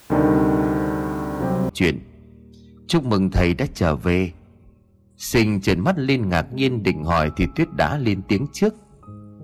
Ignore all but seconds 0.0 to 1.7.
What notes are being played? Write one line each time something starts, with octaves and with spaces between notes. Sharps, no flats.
D2 C3 D#3 G3 D4
C2 C3 F#3 C4 G4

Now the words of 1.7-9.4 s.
chuyện. Chúc mừng thầy đã trở về. Sinh trợn mắt lên ngạc nhiên định hỏi thì Tuyết đã lên tiếng trước.